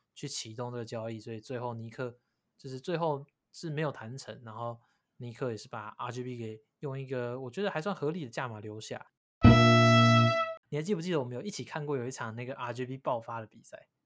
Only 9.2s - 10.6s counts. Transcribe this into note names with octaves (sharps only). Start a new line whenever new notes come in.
A#2 A#3 D4 E5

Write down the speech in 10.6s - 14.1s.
你还记不记得我们有一起看过有一场那个 RGB 爆发的比赛？